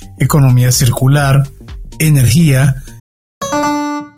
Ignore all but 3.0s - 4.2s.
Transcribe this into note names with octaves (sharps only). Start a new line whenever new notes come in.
C#5
D4
D4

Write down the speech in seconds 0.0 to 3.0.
economía circular, energía,